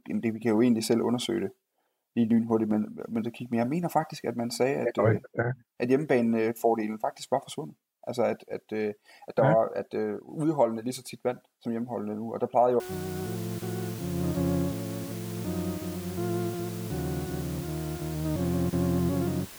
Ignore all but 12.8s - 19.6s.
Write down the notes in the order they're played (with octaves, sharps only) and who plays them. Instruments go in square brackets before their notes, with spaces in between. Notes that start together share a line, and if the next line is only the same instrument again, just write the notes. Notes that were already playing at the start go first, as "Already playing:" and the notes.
Already playing: [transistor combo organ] F#4
F#2 D#3
A2 F3
A2 F3 F#4
F2 C#3 F3
D#4
F2 C#3 F3 C#4
A2 F3
A2 F3
F#2 F3 D#4
F#2 F3
A2 F3 F4
F3
A2
D#2 C#3 F3 F#4
D#2 C#3 F3
D#2 D#3 F4
D#2 D#3
D#4
F2 C3 F3 C#4
C#4
F2 C3 F3 C#4
F#2 C#3 F3 C#4
F4
D#4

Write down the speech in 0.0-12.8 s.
det, vi kan jo egentlig selv undersøge det lige lynhurtigt, men, men det kigge. Men jeg mener faktisk, at man sagde, at, ja. at hjemmebanefordelen faktisk var forsvundet. Altså at, at, at der ja. var at uh, udholdende lige så tit vandt som hjemmeholdende nu, og der plejede jo